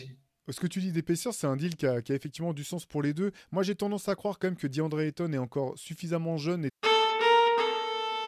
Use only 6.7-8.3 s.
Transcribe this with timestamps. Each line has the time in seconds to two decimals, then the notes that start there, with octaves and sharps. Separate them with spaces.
6.83 A4
7.21 A#4
7.58 A4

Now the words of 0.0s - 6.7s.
ce que tu dis d'épaisseur, c'est un deal qui a, effectivement du sens pour les deux. Moi, j'ai tendance à croire quand même que DeAndre Ayton est encore suffisamment jeune et